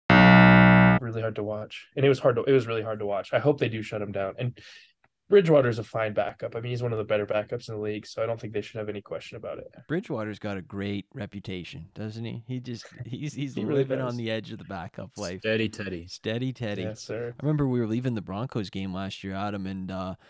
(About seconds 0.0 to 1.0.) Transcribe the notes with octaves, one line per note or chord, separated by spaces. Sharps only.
B1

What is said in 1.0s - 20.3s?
really hard to watch, and it was hard to it was really hard to watch. I hope they do shut him down. And Bridgewater's a fine backup. I mean, he's one of the better backups in the league, so I don't think they should have any question about it. Bridgewater's got a great reputation, doesn't he? He just he's he's He really living does. on the edge of the backup life. Steady Teddy. Steady Teddy. Yes, sir. I remember we were leaving the Broncos game last year, Adam, and uh,